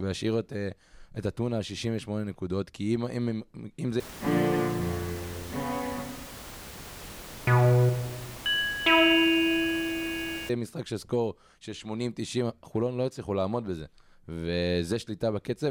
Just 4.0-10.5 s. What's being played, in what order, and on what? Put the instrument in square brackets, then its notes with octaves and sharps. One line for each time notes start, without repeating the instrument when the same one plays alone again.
[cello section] A#2 D3 F3 A3
F2
C#3 B3
[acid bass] B2
[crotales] G#6 F#7
[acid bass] E4 [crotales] C#7 D#7 F7